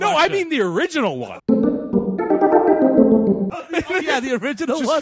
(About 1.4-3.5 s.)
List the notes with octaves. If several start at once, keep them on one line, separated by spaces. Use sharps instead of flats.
A3 C4
A#3 D4
G3 A#3
F4 A4
D#4 G4
D#4 G4
F4 A4
D#4 G4
C4 D#4
A3 C4
A3
G3